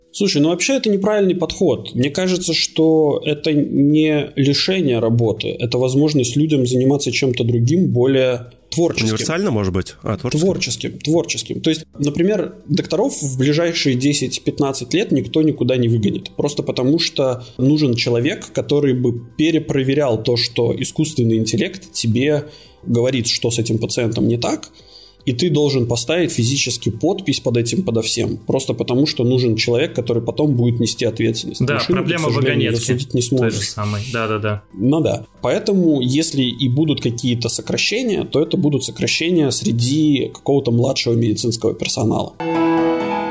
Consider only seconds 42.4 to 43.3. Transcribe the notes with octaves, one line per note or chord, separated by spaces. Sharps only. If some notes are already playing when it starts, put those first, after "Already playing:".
Already playing: E3 F#5 A5
E4 E5 G#5
B3 D#5 F#5
G#3 A5
G#5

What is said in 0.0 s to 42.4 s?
Слушай, ну вообще это неправильный подход. Мне кажется, что это не лишение работы, это возможность людям заниматься чем-то другим, более творческим. Универсально, может быть? А, творческим? Творческим, творческим. То есть, например, докторов в ближайшие 10-15 лет никто никуда не выгонит. Просто потому, что нужен человек, который бы перепроверял то, что искусственный интеллект тебе говорит, что с этим пациентом не так– и ты должен поставить физически подпись под этим подо всем, просто потому что нужен человек, который потом будет нести ответственность. Да, Машину проблема в вагонетке. не сможешь. самый. Да, да, да. Ну да. Поэтому, если и будут какие-то сокращения, то это будут сокращения среди какого-то младшего медицинского персонала.